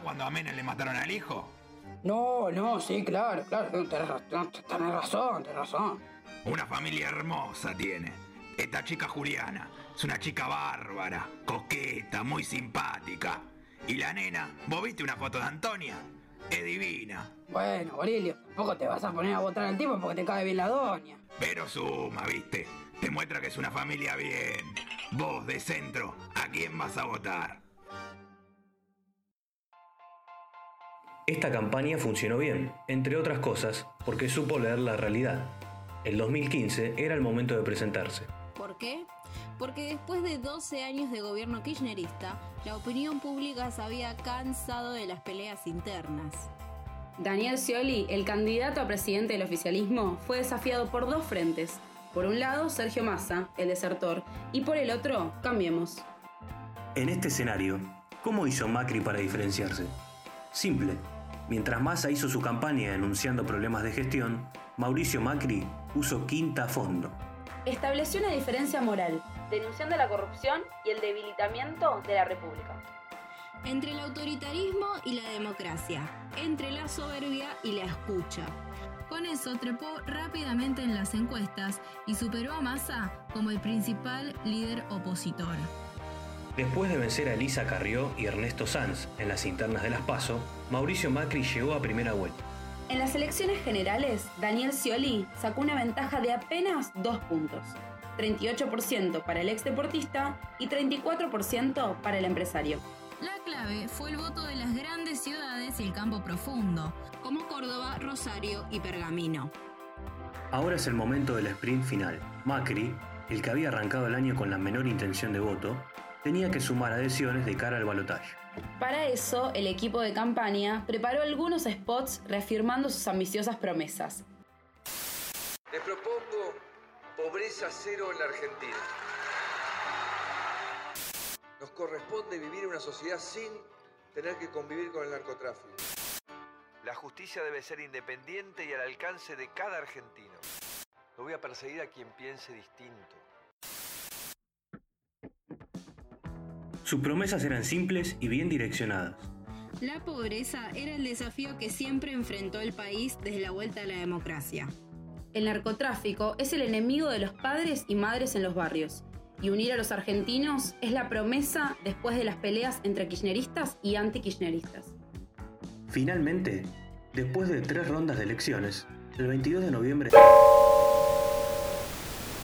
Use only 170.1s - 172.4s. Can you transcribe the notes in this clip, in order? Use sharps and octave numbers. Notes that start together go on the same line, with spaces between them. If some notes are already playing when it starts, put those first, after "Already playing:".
A#4 C#5 D5 G#5 C6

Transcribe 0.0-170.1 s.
cuando a Menem le mataron al hijo? No, no, sí, claro, claro, tenés, razón, tenés razón. Una familia hermosa tiene. Esta chica Juliana es una chica bárbara, coqueta, muy simpática. Y la nena, ¿vos viste una foto de Antonia? Es divina. Bueno, Aurelio, tampoco te vas a poner a votar al tipo porque te cae bien la doña. Pero suma, viste. Te muestra que es una familia bien. Vos, de centro, ¿a quién vas a votar? Esta campaña funcionó bien, entre otras cosas, porque supo leer la realidad. El 2015 era el momento de presentarse. ¿Por qué? Porque después de 12 años de gobierno kirchnerista, la opinión pública se había cansado de las peleas internas. Daniel Scioli, el candidato a presidente del oficialismo, fue desafiado por dos frentes. Por un lado, Sergio Massa, el desertor, y por el otro, Cambiemos. En este escenario, ¿cómo hizo Macri para diferenciarse? Simple, Mientras Massa hizo su campaña denunciando problemas de gestión, Mauricio Macri puso quinta a fondo. Estableció una diferencia moral, denunciando la corrupción y el debilitamiento de la República. Entre el autoritarismo y la democracia, entre la soberbia y la escucha. Con eso trepó rápidamente en las encuestas y superó a Massa como el principal líder opositor. Después de vencer a Elisa Carrió y Ernesto Sanz en las internas de las PASO, Mauricio Macri llegó a primera vuelta. En las elecciones generales, Daniel Scioli sacó una ventaja de apenas dos puntos. 38% para el ex deportista y 34% para el empresario. La clave fue el voto de las grandes ciudades y el campo profundo, como Córdoba, Rosario y Pergamino. Ahora es el momento del sprint final. Macri, el que había arrancado el año con la menor intención de voto, tenía que sumar adhesiones de cara al balotaje. Para eso, el equipo de campaña preparó algunos spots reafirmando sus ambiciosas promesas. Les propongo pobreza cero en la Argentina. Nos corresponde vivir en una sociedad sin tener que convivir con el narcotráfico. La justicia debe ser independiente y al alcance de cada argentino. No voy a perseguir a quien piense distinto. Sus promesas eran simples y bien direccionadas. La pobreza era el desafío que siempre enfrentó el país desde la vuelta a la democracia. El narcotráfico es el enemigo de los padres y madres en los barrios. Y unir a los argentinos es la promesa después de las peleas entre kirchneristas y anti-kirchneristas. Finalmente, después de tres rondas de elecciones, el 22 de noviembre